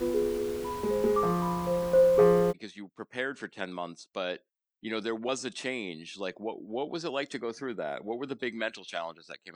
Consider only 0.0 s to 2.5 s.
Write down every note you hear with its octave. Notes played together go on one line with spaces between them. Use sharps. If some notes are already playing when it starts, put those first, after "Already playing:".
Already playing: B3 F4 B4
G#4
G#4
B5
G#3
C5
G#3
D6
F3
B5
C5
C5
F3 G#4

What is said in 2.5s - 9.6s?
because you prepared for 10 months, but you know, there was a change. Like what what was it like to go through that? What were the big mental challenges that came